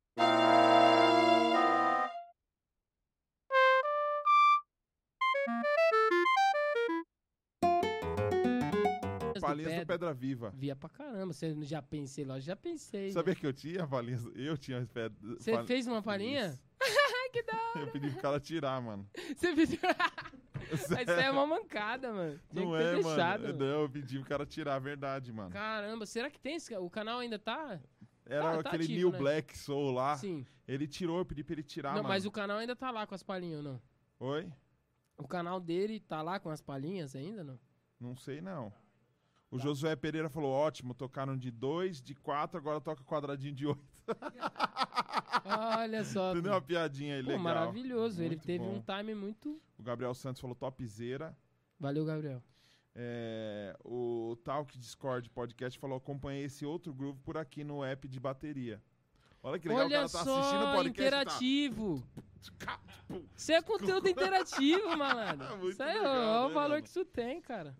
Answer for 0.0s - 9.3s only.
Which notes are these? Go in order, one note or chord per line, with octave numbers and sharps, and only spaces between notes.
A#2 C4 D#4 E4 F5
B3 C4 D#5
C5
D5
D6
C6
C#5
A#3
D5
E5
A4
F4
C6
G5
D5
A#4
E4
F4
A4
E2
G#2
F#4
B3
D3
G#3
F#5
G2
D#2